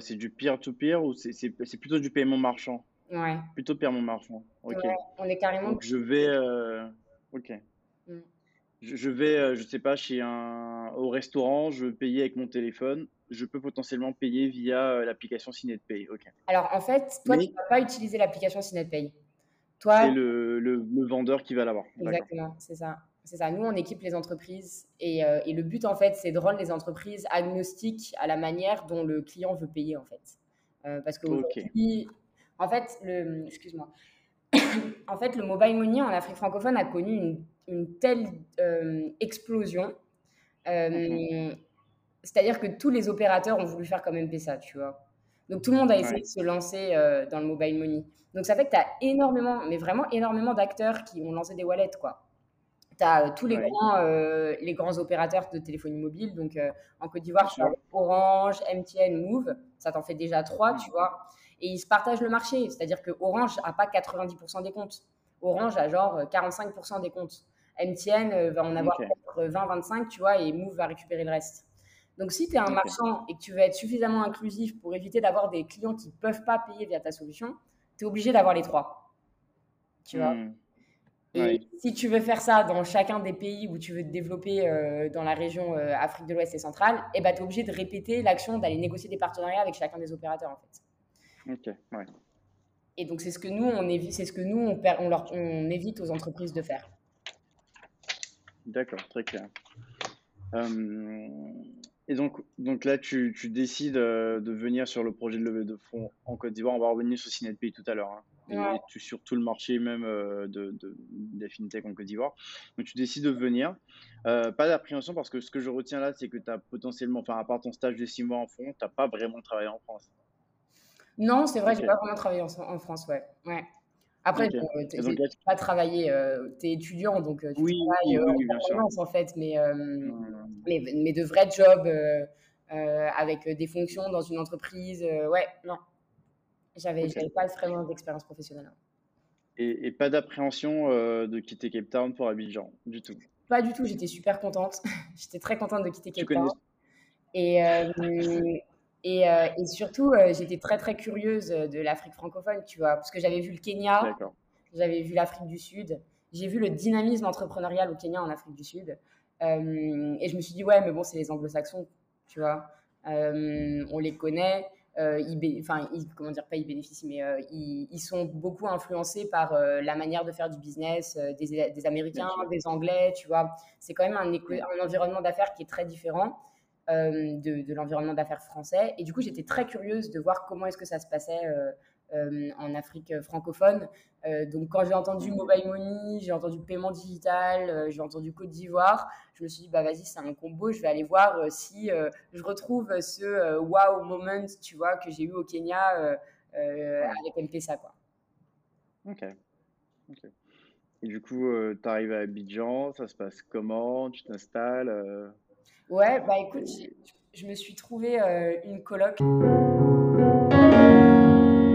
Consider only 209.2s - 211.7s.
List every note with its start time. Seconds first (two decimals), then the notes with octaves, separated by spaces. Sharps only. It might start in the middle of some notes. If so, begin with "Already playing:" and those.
Already playing: C#3
209.41 F3 B3
209.78 C#3
210.14 F3 B3
210.51 F2 C#4
210.61 D#4
210.72 A#3 C#4
210.88 D#3 F#3
211.25 F2